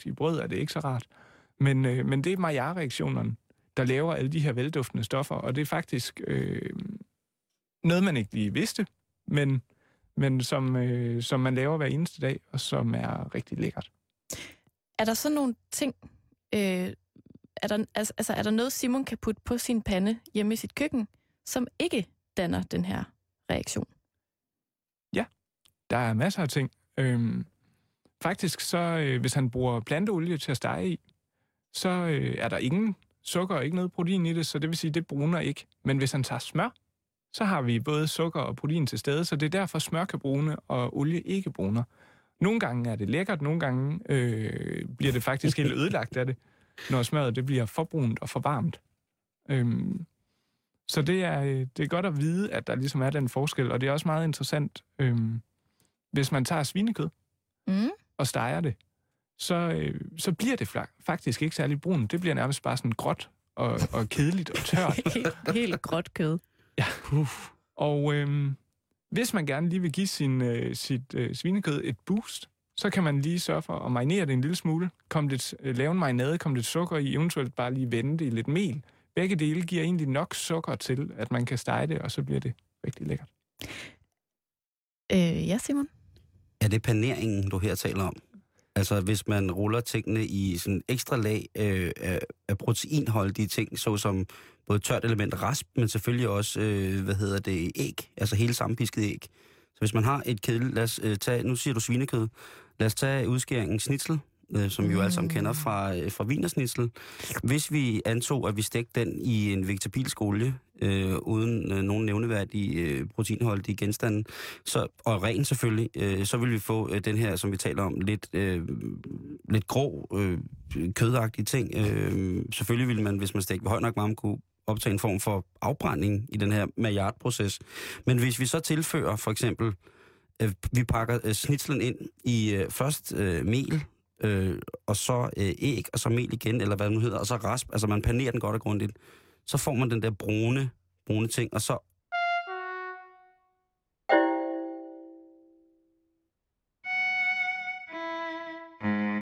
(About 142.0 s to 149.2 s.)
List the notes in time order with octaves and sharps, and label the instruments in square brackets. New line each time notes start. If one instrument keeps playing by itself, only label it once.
[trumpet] F5
F#4
[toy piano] E4 G4 C5 D5 E5 G5
[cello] F#5
E4
G#2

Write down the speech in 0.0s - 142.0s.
I brød er det ikke så rart. Men, øh, men det er Maillard-reaktionerne, der laver alle de her velduftende stoffer, og det er faktisk øh, noget, man ikke lige vidste, men, men som, øh, som man laver hver eneste dag, og som er rigtig lækkert. Er der så nogle ting, øh, er, der, altså, er der noget, Simon kan putte på sin pande hjemme i sit køkken, som ikke danner den her reaktion? Ja, der er masser af ting. Øhm, faktisk så, øh, hvis han bruger planteolie til at stege i, så øh, er der ingen sukker og ikke noget protein i det, så det vil sige, det bruner ikke. Men hvis han tager smør, så har vi både sukker og protein til stede, så det er derfor smør kan brune, og olie ikke bruner. Nogle gange er det lækkert, nogle gange øh, bliver det faktisk helt ødelagt af det, når smøret det bliver for brunt og for varmt. Øhm, så det er, øh, det er godt at vide, at der ligesom er den forskel, og det er også meget interessant, øhm, hvis man tager svinekød Mm. og steger det, så, øh, så bliver det faktisk ikke særlig brun. Det bliver nærmest bare sådan gråt og, og kedeligt og tørt. helt, helt gråt kød. Og øhm, hvis man gerne lige vil give sin, øh, sit øh, svinekød et boost, så kan man lige sørge for at marinere det en lille smule. Kom lidt, øh, lave en marinade, kom lidt sukker i, eventuelt bare lige vende det i lidt mel. Begge dele giver egentlig nok sukker til, at man kan stege det, og så bliver det rigtig lækkert. Øh, ja, Simon? Er det paneringen, du her taler om? Altså hvis man ruller tingene i sådan ekstra lag øh, af, af proteinholdige ting, såsom både tørt element rasp, men selvfølgelig også, øh, hvad hedder det, æg, altså hele sammenpisket æg. Så hvis man har et kedel, lad os øh, tage, nu siger du svinekød, lad os tage udskæringen snitsel, øh, som vi jo alle sammen kender fra, øh, fra vinersnitsel. Hvis vi antog, at vi stegte den i en vegetabilsk olie, øh, uden øh, nogen nævneværdige øh, proteinholdige genstande, så, og ren selvfølgelig, øh, så vil vi få øh, den her, som vi taler om, lidt, øh, lidt grå, øh, kødagtige ting. Øh, selvfølgelig ville man, hvis man stegte ved høj nok varme, kunne optage en form for afbrænding i den her Maillard-proces. Men hvis vi så tilfører for eksempel, øh, vi pakker øh, snitslen ind i øh, først øh, mel, øh, og så øh, æg, og så mel igen, eller hvad det nu hedder, og så rasp, altså man panerer den godt og grundigt, så får man den der brune, brune ting, og så...